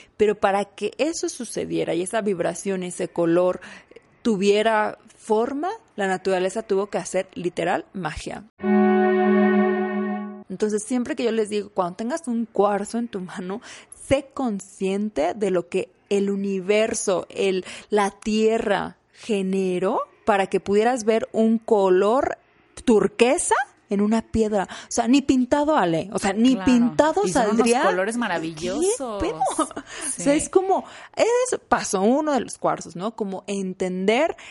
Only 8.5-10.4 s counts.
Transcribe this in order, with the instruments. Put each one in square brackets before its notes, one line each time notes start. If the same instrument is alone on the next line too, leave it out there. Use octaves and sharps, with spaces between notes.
[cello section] G#3 F#4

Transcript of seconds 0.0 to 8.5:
Pero para que eso sucediera y esa vibración, ese color tuviera forma, la naturaleza tuvo que hacer literal magia.